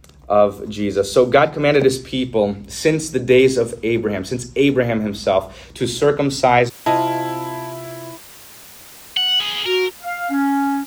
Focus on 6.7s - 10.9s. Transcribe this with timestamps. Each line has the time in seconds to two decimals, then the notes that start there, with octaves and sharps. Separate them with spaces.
6.86 C3 E4 F4 D#5 A5
9.17 F#5
9.40 B3 G#4
9.66 F#4 A#4
10.02 F5
10.30 C#4